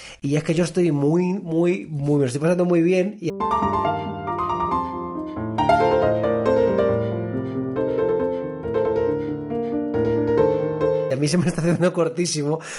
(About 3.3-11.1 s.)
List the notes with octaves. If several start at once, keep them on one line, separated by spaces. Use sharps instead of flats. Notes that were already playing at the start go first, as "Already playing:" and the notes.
Already playing: G3
A3 A5 C6
A#5 D6
G2 A#5 D6
A5 C6
D#3 F5 A5
G2
F4 A#5 D6
C6 D#6
F3 A#5 D6
A#5 D6
C4 A5 C6
F3
D#4
A2
D3 G5 A#5
F5 A5
F4 A4 C5
A4 C5
A2 C5 D#5
A2 A#4 D5
C4 A4 C5
A#4
G3 A#4
A#4 D5
A2
F3
C3
C3
D#4 A4 C5
A#4
F3 A4 C5
A4 C5
C4 A4 C5
D#3
A2 A#4
A4 C5
A2 A4 C5
A#4
D3
D3
A#3
D4
A2 A#4
A#4
D4
A#4
D#3 A4 C5
D#3
D#3 A4 C5